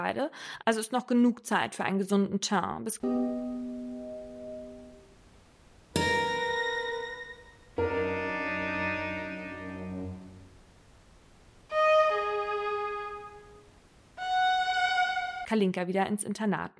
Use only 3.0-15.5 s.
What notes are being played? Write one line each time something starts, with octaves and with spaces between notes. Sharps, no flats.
B3 G4 D#5
A#4 B4 A#6
F#2 D4 D#4 A#4
D#5
G#4
F#5